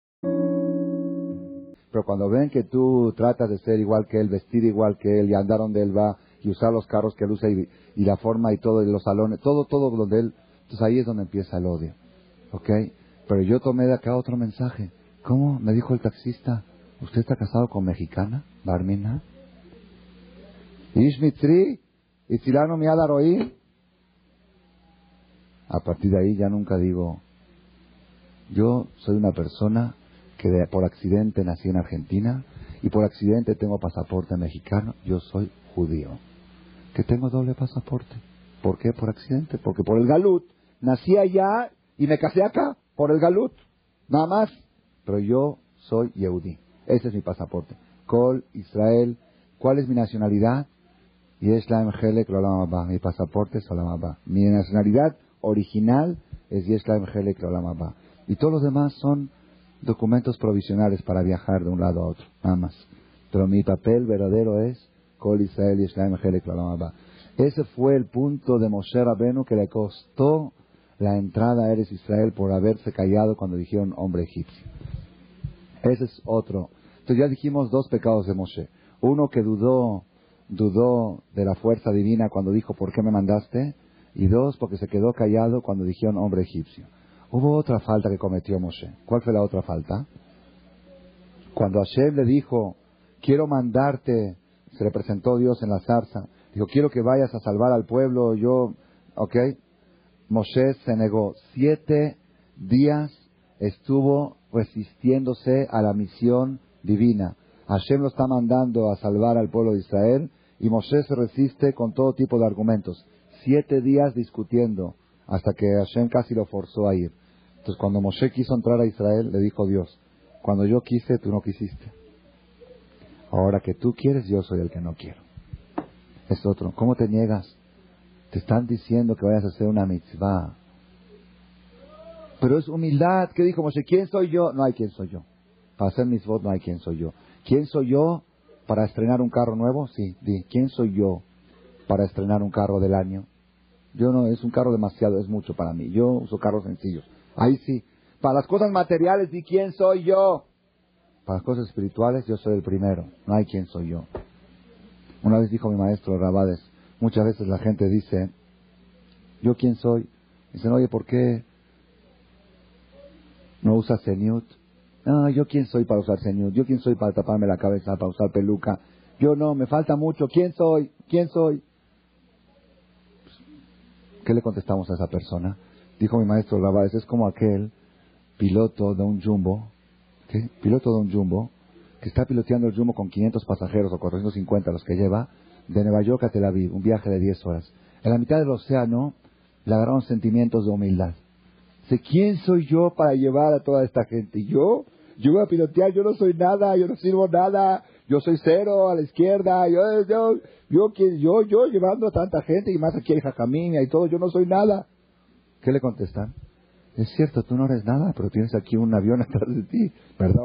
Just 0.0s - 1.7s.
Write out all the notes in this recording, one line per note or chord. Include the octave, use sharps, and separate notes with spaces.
F3 C#4 D4 E4 C#5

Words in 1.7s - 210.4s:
Pero cuando ven que tú tratas de ser igual que él, vestir igual que él y andar donde él va y usar los carros que él usa y, la forma y todo, y los salones, todo, todo donde él, entonces ahí es donde empieza el odio. ¿Ok? Pero yo tomé de acá otro mensaje. ¿Cómo? Me dijo el taxista. ¿Usted está casado con mexicana? Barmina. Ishmitri. ¿Y tirano mi A partir de ahí ya nunca digo. Yo soy una persona que por accidente nací en Argentina y por accidente tengo pasaporte mexicano. Yo soy judío. Que tengo doble pasaporte. ¿Por qué? Por accidente. Porque por el galut nací allá y me casé acá por el galut, nada más. Pero yo soy Yehudi. Ese es mi pasaporte. Col, Israel. ¿Cuál es mi nacionalidad? Yeshlaim Helek Lolamaba. Mi pasaporte es Olamaba. Mi nacionalidad original es Yeshlaim Helek Lolamaba. Y todos los demás son documentos provisionales para viajar de un lado a otro, nada más. Pero mi papel verdadero es Col Israel Lolamaba. Ese fue el punto de Moshe Rabenu que le costó la entrada a Eres Israel por haberse callado cuando dijeron hombre egipcio. Ese es otro. Entonces ya dijimos dos pecados de Moshe. Uno que dudó, dudó de la fuerza divina cuando dijo ¿por qué me mandaste? Y dos, porque se quedó callado cuando dijeron hombre egipcio. Hubo otra falta que cometió Moshe. ¿Cuál fue la otra falta? Cuando Hashem le dijo, quiero mandarte, se le presentó Dios en la zarza, dijo, quiero que vayas a salvar al pueblo, yo, ok, Moshe se negó. Siete días estuvo resistiéndose a la misión divina. Hashem lo está mandando a salvar al pueblo de Israel y Moshe se resiste con todo tipo de argumentos. Siete días discutiendo hasta que Hashem casi lo forzó a ir. Entonces cuando Moshe quiso entrar a Israel, le dijo Dios, cuando yo quise, tú no quisiste. Ahora que tú quieres, yo soy el que no quiero. Es otro. ¿Cómo te niegas? Te están diciendo que vayas a hacer una mitzvah. Pero es humildad. ¿Qué dijo Moshe? ¿Quién soy yo? No hay quién soy yo. Para hacer mitzvot no hay quién soy yo. ¿Quién soy yo para estrenar un carro nuevo? Sí, di. ¿Quién soy yo para estrenar un carro del año? Yo no, es un carro demasiado, es mucho para mí. Yo uso carros sencillos. Ahí sí. Para las cosas materiales, di quién soy yo. Para las cosas espirituales, yo soy el primero. No hay quién soy yo. Una vez dijo mi maestro Rabades, Muchas veces la gente dice, ¿yo quién soy? Dicen, oye, ¿por qué no usas señut? Ah, ¿yo quién soy para usar señut? ¿Yo quién soy para taparme la cabeza, para usar peluca? Yo no, me falta mucho. ¿Quién soy? ¿Quién soy? ¿Qué le contestamos a esa persona? Dijo mi maestro Rabades, es como aquel piloto de un jumbo, ¿qué? Piloto de un jumbo, que está piloteando el jumbo con 500 pasajeros o 450 los que lleva, de Nueva York a Tel Aviv, un viaje de 10 horas. En la mitad del océano le agarraron sentimientos de humildad. Dice, ¿quién soy yo para llevar a toda esta gente? ¿Yo? Yo voy a pilotear, yo no soy nada, yo no sirvo nada, yo soy cero a la izquierda, yo, yo, yo, yo, llevando a tanta gente y más aquí hay Jajamín y todo, yo no soy nada. ¿Qué le contestan? Es cierto, tú no eres nada, pero tienes aquí un avión atrás de ti, ¿verdad